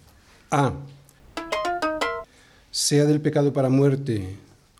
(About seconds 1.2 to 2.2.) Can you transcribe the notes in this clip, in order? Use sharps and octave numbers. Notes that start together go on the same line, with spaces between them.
E4
D#5 C6
F4
D#4
A#4 E5 C6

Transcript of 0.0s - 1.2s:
A,